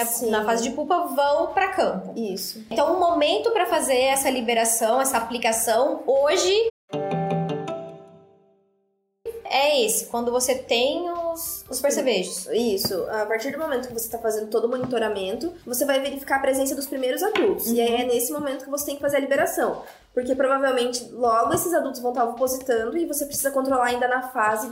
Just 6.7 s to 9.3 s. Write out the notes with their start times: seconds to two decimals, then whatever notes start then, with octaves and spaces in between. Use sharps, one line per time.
6.93 D3 G3
7.11 E2
7.31 E2
7.49 D3
7.68 E4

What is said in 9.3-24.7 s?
é esse, quando você tem os, os percevejos. Isso. A partir do momento que você está fazendo todo o monitoramento, você vai verificar a presença dos primeiros adultos. E aí é nesse momento que você tem que fazer a liberação. Porque provavelmente logo esses adultos vão estar ovopositando e você precisa controlar ainda na fase